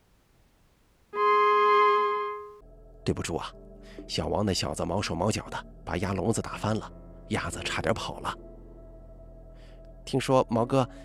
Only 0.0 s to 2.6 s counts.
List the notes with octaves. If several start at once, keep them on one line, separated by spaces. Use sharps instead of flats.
G#4 C6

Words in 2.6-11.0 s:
：“对不住啊，小王那小子毛手毛脚的，把鸭笼子打翻了，鸭子差点跑了。听说毛哥，